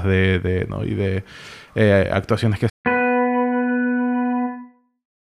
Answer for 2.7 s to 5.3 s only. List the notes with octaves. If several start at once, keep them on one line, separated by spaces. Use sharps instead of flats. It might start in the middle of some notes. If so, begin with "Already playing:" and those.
B3 B4